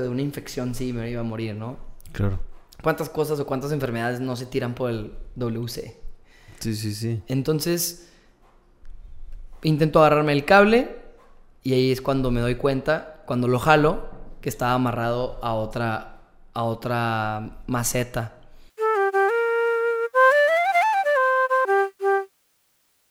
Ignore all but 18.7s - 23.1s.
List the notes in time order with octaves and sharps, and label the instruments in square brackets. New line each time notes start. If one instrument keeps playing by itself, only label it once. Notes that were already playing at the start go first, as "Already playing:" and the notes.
[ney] A4
G4
G4
A#4
C5
D5
E5
F5
G5
F5
A5
G5
D5
C5
C5
G4
G4